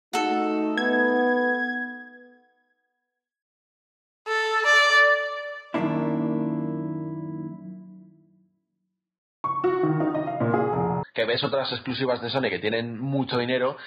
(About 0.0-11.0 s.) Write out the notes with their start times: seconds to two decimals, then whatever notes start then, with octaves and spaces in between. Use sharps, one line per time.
0.13 A3 D#4 F#4 A4
0.77 B3 G#6
4.28 A4
4.66 D5
5.74 F#2 A#2 D#3 A#3 D4 E4
9.44 C#6
9.64 F#4
9.83 D#3
10.00 D#4
10.14 D#5
10.27 F5
10.40 A#2
10.53 G#4
10.73 F1